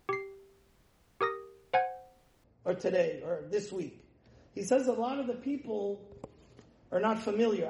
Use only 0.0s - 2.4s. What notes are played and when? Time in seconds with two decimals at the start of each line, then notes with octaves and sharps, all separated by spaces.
0.09 G4 C7
1.21 G4 A#4 D#6 A#6
1.74 C5 F#5 G#5 G#6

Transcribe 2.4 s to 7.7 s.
or today, or this week. He says a lot of the people are not familiar.